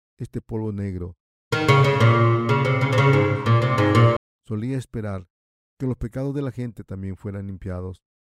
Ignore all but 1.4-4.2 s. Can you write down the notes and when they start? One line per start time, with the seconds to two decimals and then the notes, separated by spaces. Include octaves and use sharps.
1.52 D#3
1.68 C#3
1.84 C#3
2.00 A#2
2.49 C#3
2.65 C3
2.81 C#3
2.93 C3
2.98 C#3
3.13 G#2
3.46 A#2
3.62 C3
3.78 G#2
3.95 A#2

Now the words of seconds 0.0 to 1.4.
este polvo negro,